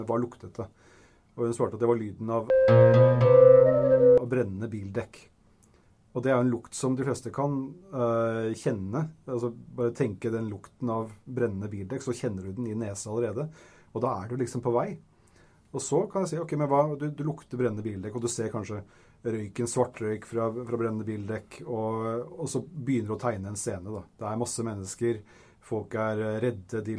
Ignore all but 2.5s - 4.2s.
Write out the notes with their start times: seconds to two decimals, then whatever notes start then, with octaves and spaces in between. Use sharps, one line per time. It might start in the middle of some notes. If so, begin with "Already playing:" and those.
Already playing: C5
2.68 A#2
2.94 B2
3.20 C3 B4 C5
3.64 D#5
3.72 D5
3.81 C#5
3.89 C5
3.98 B4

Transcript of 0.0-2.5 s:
med hva luktet det? Og hun svarte at det var lyden av,